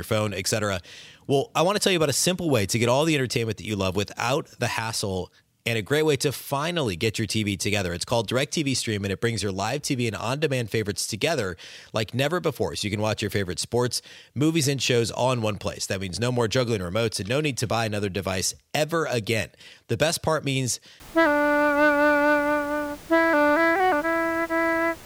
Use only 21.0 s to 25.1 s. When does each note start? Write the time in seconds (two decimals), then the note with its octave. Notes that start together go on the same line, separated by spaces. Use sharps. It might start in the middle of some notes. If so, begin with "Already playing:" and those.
21.15 E4
21.26 D4
23.10 E4
23.33 D4
23.56 E4
23.76 G4
23.80 F#4
23.92 D4
24.03 E4
24.49 E4